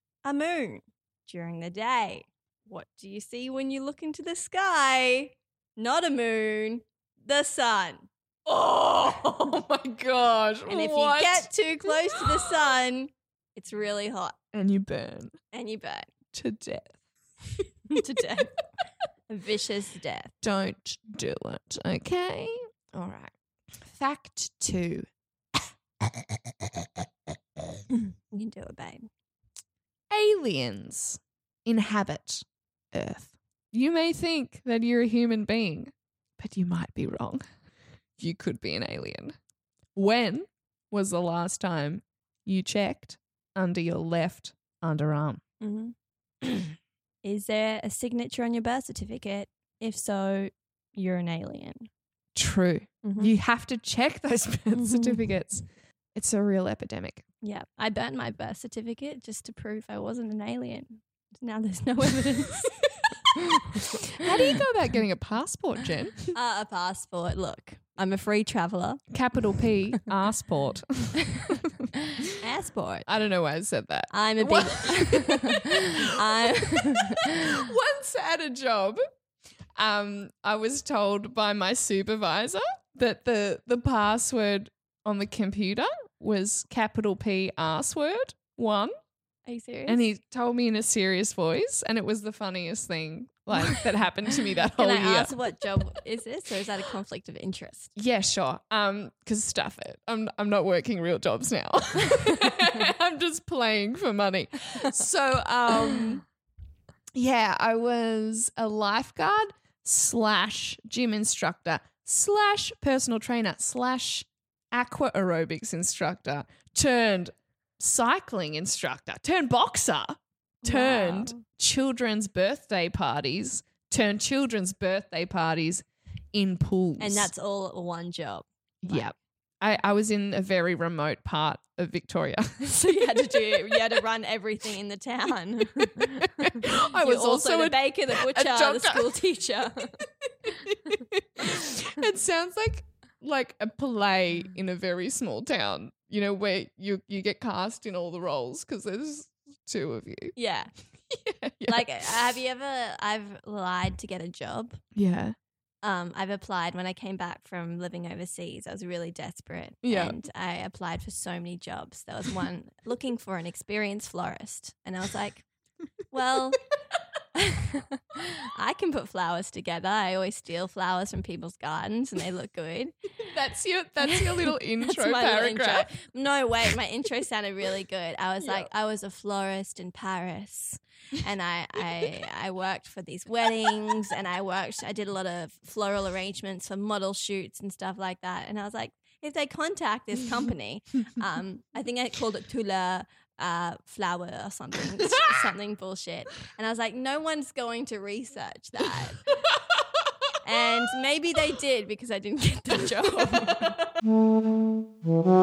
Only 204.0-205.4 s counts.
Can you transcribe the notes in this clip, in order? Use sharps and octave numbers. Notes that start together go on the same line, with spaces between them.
A3
A3
E3
F#3